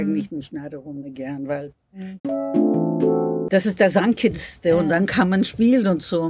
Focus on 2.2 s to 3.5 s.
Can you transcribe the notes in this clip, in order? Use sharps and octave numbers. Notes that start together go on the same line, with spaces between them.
C#4 E5
A3 C4 D4 F4
E3
C4 C#4 F#4 A4